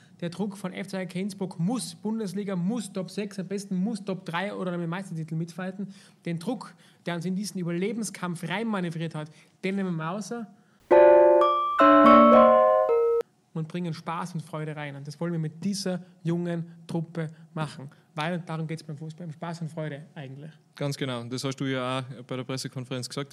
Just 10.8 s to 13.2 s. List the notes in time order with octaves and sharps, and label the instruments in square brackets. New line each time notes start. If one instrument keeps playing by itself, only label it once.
[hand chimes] F4 F#4 C5 D5 A5
D6
D4 C#5 E5 C6 E6 F#6
A#3 D5 C#6 E6
C5 D#5 F#5 C6
A#4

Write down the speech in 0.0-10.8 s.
Der Druck von FC Keynesburg muss Bundesliga, muss Top 6, am besten muss Top 3 oder mit Meistertitel mitfighten. Den Druck, der uns in diesen Überlebenskampf reinmanövriert hat, den nehmen wir außer